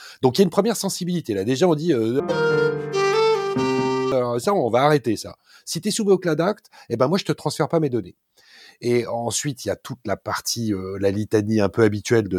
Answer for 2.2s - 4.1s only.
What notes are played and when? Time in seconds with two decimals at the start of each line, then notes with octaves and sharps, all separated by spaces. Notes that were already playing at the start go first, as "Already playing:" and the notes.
Already playing: F3 G3
2.28 D#3 A#4 C5
2.50 D3
2.92 G4
3.13 A4
3.35 G4
3.56 C3 G4
3.78 C3